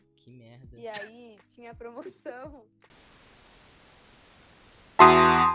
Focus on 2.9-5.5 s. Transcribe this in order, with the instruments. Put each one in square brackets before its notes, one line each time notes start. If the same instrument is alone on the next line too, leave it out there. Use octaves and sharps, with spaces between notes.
[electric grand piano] E2 F#4 E5 [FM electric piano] A5 C6 D#6